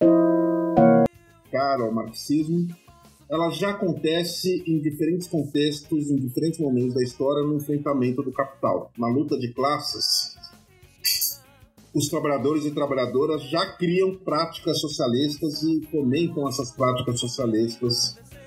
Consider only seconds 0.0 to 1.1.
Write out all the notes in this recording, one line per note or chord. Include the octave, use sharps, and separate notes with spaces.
F3 E4 C5 D#5
C3 E3 A#3 C#5 F5 F#5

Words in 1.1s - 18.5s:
caro ao marxismo, ela já acontece em diferentes contextos, em diferentes momentos da história, no enfrentamento do capital. Na luta de classes, os trabalhadores e trabalhadoras já criam práticas socialistas e fomentam essas práticas socialistas